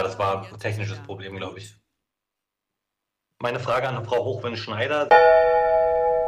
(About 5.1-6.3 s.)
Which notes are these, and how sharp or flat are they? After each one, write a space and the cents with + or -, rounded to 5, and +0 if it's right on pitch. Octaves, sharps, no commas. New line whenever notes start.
B4 +0 E5 -35 G#5 +0